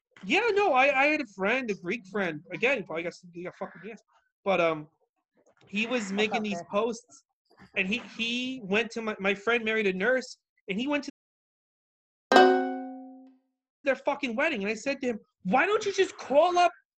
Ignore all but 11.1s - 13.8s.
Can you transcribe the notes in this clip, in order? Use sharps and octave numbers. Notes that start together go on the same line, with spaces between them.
C4 F#4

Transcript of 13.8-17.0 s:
their fucking wedding, and I said to him, why don't you just call up